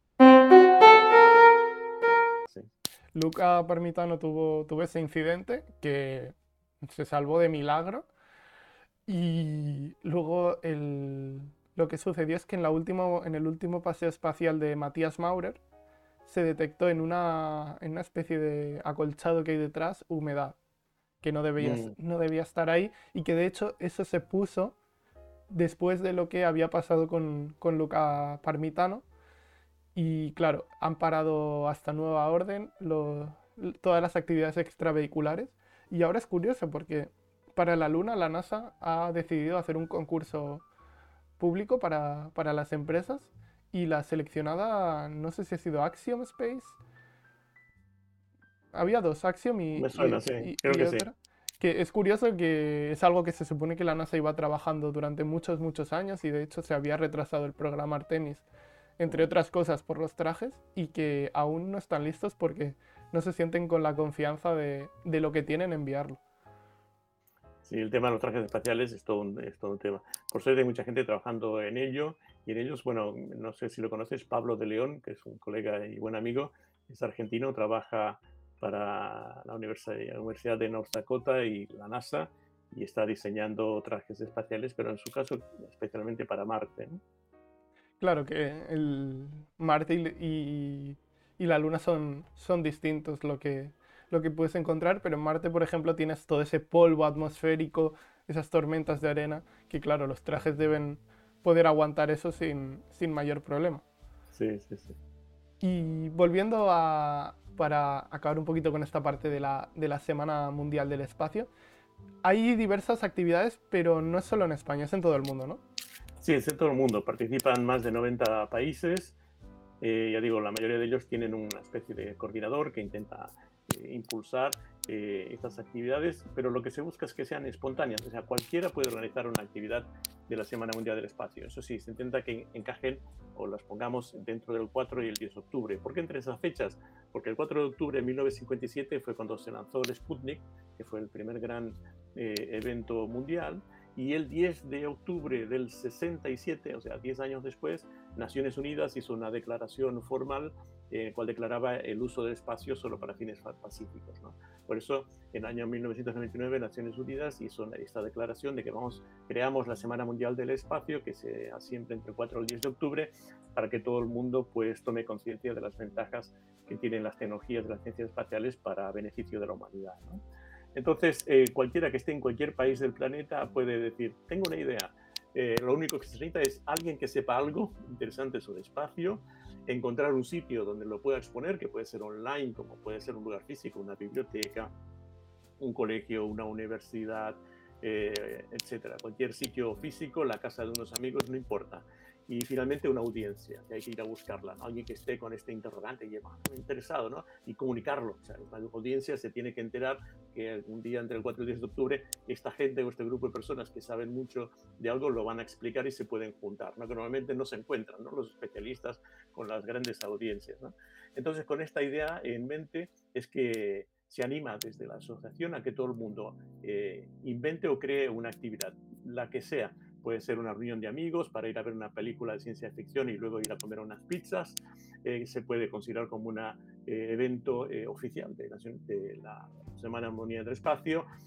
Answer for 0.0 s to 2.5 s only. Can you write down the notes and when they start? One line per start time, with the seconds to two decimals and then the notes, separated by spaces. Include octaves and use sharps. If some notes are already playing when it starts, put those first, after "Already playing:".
0.20 C4
0.51 F#4
0.81 A4
1.12 A#4
2.02 A#4